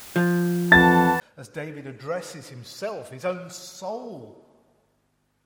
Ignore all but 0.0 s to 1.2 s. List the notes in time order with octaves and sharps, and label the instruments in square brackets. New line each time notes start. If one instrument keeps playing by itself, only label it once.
[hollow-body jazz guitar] F3
[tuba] F2 [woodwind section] E3 F#5 A5 [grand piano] A6